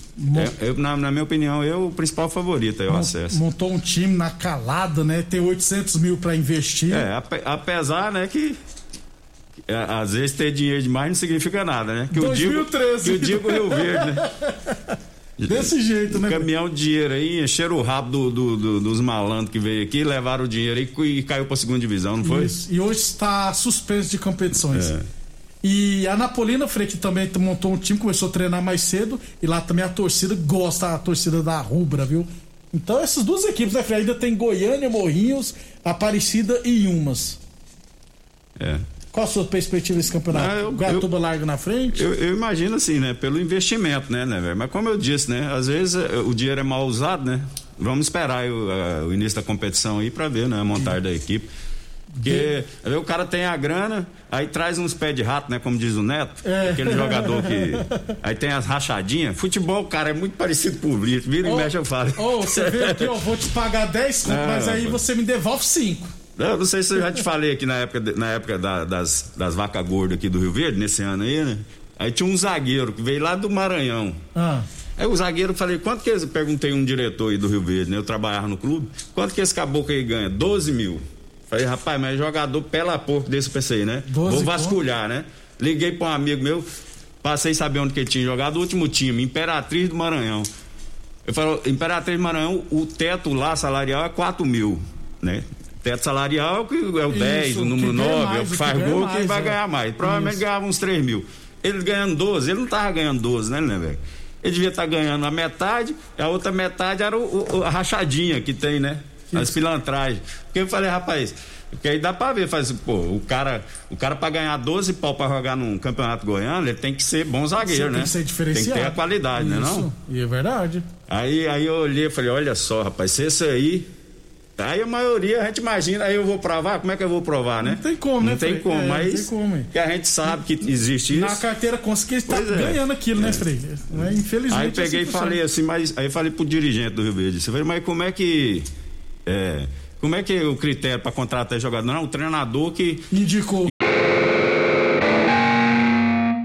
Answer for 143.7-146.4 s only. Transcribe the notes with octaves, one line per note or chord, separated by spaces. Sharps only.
F4 G#4 A4 C5
A3 D4 E4 G#4 B4 D5
A#3 G5 G#5